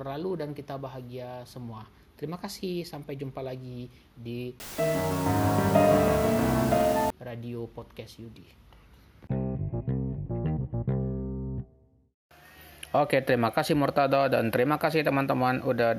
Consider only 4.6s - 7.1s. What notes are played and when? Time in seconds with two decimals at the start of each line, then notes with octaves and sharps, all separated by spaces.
4.78 D#3 E5
4.94 F#2
5.11 F#2
5.26 G#2
5.43 G#1
5.58 G3
5.75 D3 D#5 F5
5.91 D2
5.99 E5
6.08 D2
6.23 A#2 E5
6.39 C2
6.55 A3
6.72 C3 D#5 F5
6.95 A5